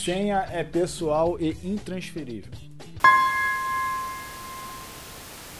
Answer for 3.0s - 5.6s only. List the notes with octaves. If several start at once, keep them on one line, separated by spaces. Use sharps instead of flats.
C6 G#6